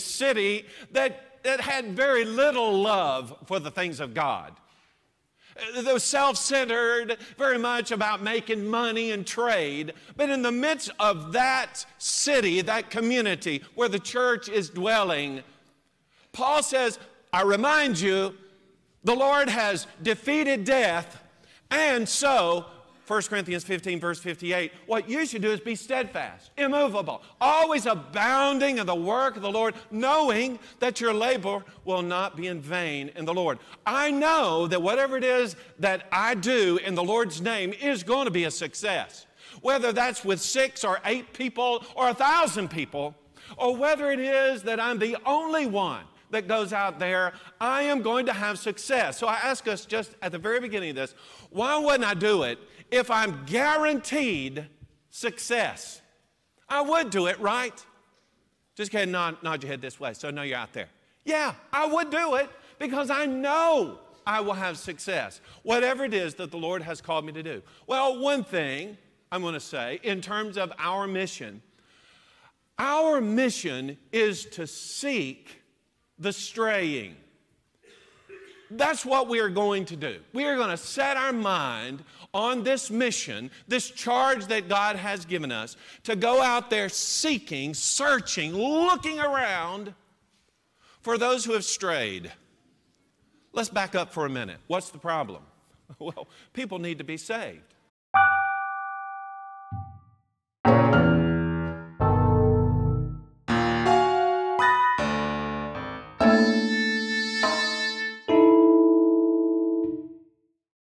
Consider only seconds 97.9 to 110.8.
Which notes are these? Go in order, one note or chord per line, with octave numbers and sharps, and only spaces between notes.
G5 D6 F#6
A#2 C#3 C#4 C#5
E2 F6
G1 B2 D#3 A4
D#2 A#2
F#4 F5 G#5
B5 D#6 F#6 A6 A#6
D2 D5
G#1
A3 A#3 D4 E4 A4 C#5 E5
D#4 C6
D#4 E4 A4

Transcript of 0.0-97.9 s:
city that, that had very little love for the things of God. Uh, they were self centered, very much about making money and trade. But in the midst of that city, that community where the church is dwelling, Paul says, I remind you, the Lord has defeated death, and so 1 Corinthians 15, verse 58, what you should do is be steadfast, immovable, always abounding in the work of the Lord, knowing that your labor will not be in vain in the Lord. I know that whatever it is that I do in the Lord's name is going to be a success. Whether that's with six or eight people or a thousand people, or whether it is that I'm the only one that goes out there, I am going to have success. So I ask us just at the very beginning of this, why wouldn't I do it if I'm guaranteed success? I would do it, right? Just go ahead and nod, nod your head this way so I know you're out there. Yeah, I would do it because I know I will have success, whatever it is that the Lord has called me to do. Well, one thing I'm going to say in terms of our mission, our mission is to seek the straying. That's what we are going to do. We are going to set our mind on this mission, this charge that God has given us to go out there seeking, searching, looking around for those who have strayed. Let's back up for a minute. What's the problem? Well, people need to be saved.